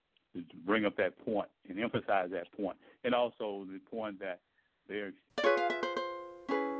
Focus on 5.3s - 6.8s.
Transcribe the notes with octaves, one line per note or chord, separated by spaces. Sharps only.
D5
F4 G#4 B4 C#5
F5
E5
C5
C5
C#4 E4 G#4 B4